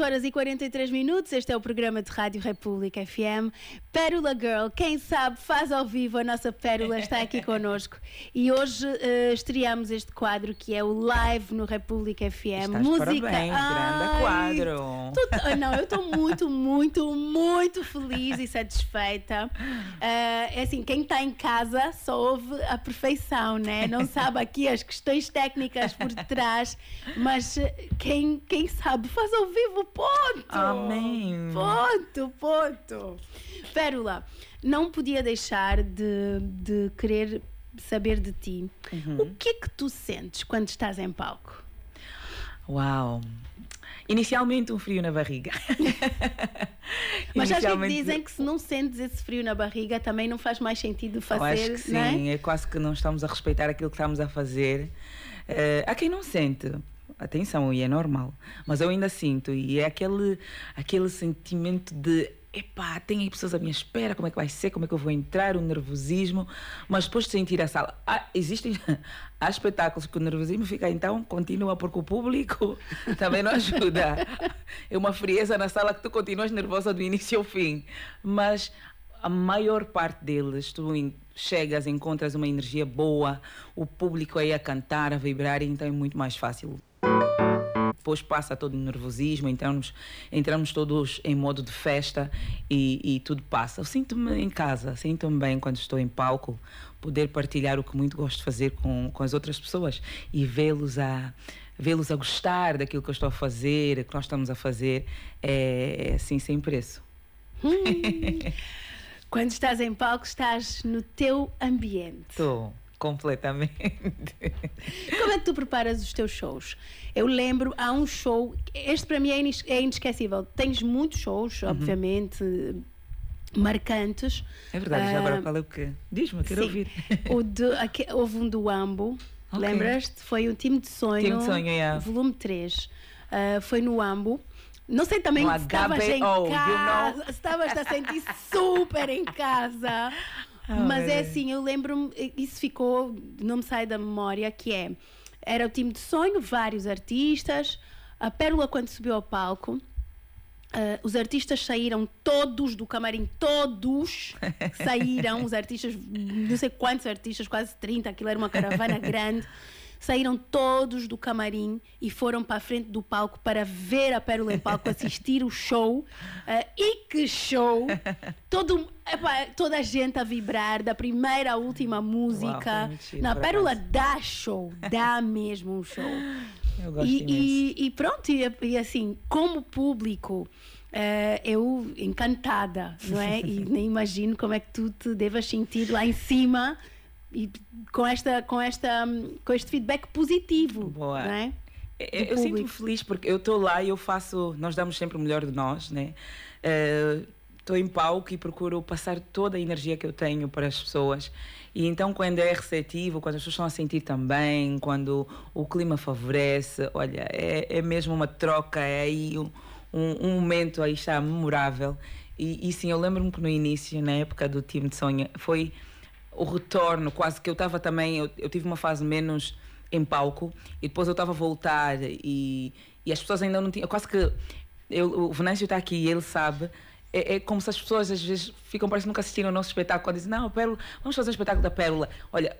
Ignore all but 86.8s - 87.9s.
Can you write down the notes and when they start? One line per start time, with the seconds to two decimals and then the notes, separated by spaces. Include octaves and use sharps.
87.03 A2 F#3 B4
87.21 D5
87.38 A2 F#3
87.75 A2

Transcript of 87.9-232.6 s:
Depois passa todo o nervosismo, entramos, entramos todos em modo de festa e, e tudo passa. Sinto-me em casa, sinto-me bem quando estou em palco, poder partilhar o que muito gosto de fazer com, com as outras pessoas e vê-los a vê-los a gostar daquilo que eu estou a fazer, que nós estamos a fazer, é, é assim sem preço. Quando estás em palco, estás no teu ambiente. Estou completamente. Como é que tu preparas os teus shows? Eu lembro, há um show, este para mim é, é inesquecível. Tens muitos shows, obviamente, marcantes. É verdade, já Ah, agora qual é o quê? Diz-me, quero sim. ouvir. O de, aque- houve um do Ambo, Ok. lembras-te? Foi o Time de Sonho, Time de Sonho, yeah. volume 3. Ah, foi no Ambo. Não sei também se estavas em you casa, know? estavas a sentir super em casa. Oh, Mas é assim, eu lembro-me, isso ficou, não me sai da memória, que é, era o time de sonho, vários artistas, a Pérola quando subiu ao palco, ah, os artistas saíram todos do camarim, todos saíram, os artistas, não sei quantos artistas, quase 30, aquilo era uma caravana grande, saíram todos do camarim e foram para a frente do palco para ver a Pérola em palco, assistir o show. Ah, e que show! Todo, epá, toda a gente a vibrar, da primeira à última música. muito giro, Na Pérola dá show, dá mesmo um show. Eu gosto E, e, e pronto, e, e assim, como público, eh, eu encantada, não é? E nem imagino como é que tu te devas sentir lá em cima e com, esta, com, esta, hum, com este feedback positivo, Boa. é? É, Eu sinto-me feliz porque eu estou lá e eu faço, nós damos sempre o melhor de nós, né? Estou em palco e procuro passar toda a energia que eu tenho para as pessoas. E então, quando é receptivo, quando as pessoas estão a sentir também, quando o clima favorece, olha, é, é mesmo uma troca, é aí um, um, um momento aí está memorável. E, e sim, eu lembro-me que no início, na época do time de sonho, foi o retorno, quase que eu estava também, eu, eu tive uma fase menos em palco e depois eu estava a voltar e, e as pessoas ainda não tinham, quase que eu, o Venâncio está aqui e ele sabe, é, é como se as pessoas às vezes ficam parecendo que nunca assistiram o nosso espetáculo. Dizem, não, Pérola, vamos fazer um espetáculo da Pérola. Olha,